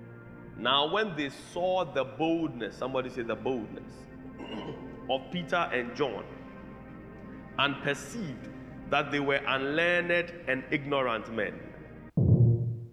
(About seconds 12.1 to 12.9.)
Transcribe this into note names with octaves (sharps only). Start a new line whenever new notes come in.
A#2
F2
A2
A#2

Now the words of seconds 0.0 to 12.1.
Now, when they saw the boldness, somebody say the boldness of Peter and John, and perceived that they were unlearned and ignorant men,